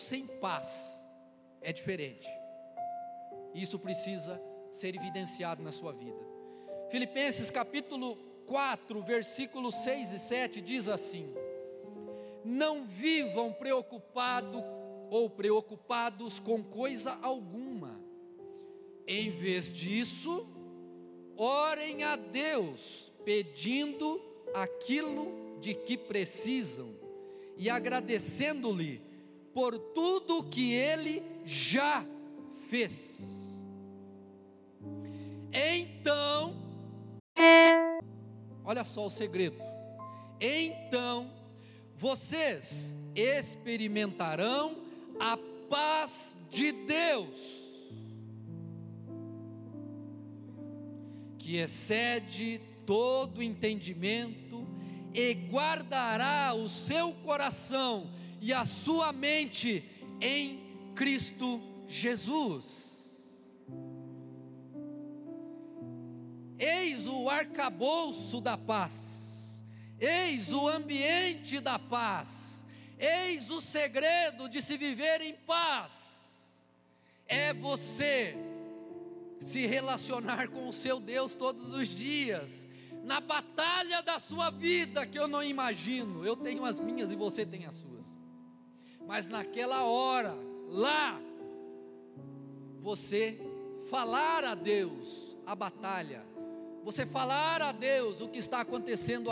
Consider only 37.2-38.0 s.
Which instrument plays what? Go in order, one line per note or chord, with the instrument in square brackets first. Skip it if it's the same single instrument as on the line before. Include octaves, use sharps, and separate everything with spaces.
[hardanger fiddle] E4